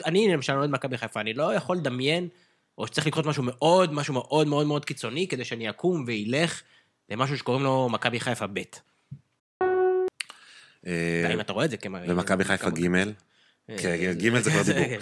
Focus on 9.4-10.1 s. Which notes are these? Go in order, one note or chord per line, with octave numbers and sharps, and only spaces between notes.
F#4